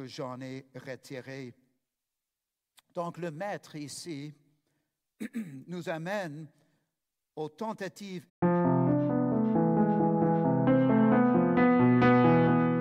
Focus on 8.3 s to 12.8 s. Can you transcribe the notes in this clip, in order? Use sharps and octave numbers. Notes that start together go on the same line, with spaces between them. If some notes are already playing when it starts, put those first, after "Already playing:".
F3
C3
D4
B3
A3
E3
G#3
E3
E3
C3
C4
A3
B3
F3
B3
B2
B3
E3
B3